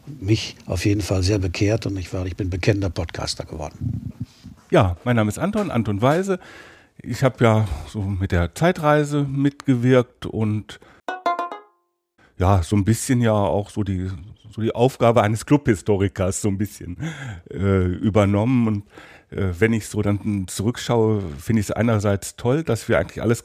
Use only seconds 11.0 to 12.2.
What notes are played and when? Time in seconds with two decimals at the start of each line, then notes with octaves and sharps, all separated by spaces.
11.08 F#4
11.26 F4
11.39 F4
11.52 G#4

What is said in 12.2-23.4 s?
ja, so ein bisschen ja auch so die, so die Aufgabe eines Clubhistorikers so ein bisschen äh, übernommen. Und äh, wenn ich so dann zurückschaue, finde ich es einerseits toll, dass wir eigentlich alles